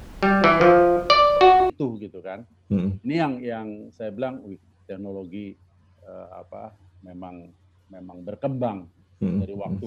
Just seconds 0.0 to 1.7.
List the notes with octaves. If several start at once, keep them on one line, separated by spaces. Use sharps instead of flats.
G3
E3
F3
D5
F#4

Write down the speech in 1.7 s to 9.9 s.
itu gitu kan. Hmm. Ini yang yang saya bilang, wih, teknologi uh, apa memang memang berkembang hmm. dari waktu